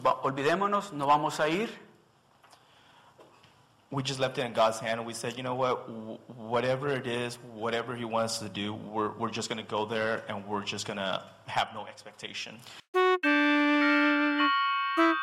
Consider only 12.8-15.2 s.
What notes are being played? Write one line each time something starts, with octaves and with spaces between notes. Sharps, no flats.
F#4
D4 G6 A#6 C#7 E7 G7
F6 A#6 C#7
C#6 F6 A#6 D7 F#7
E4 D#6 G6 A#6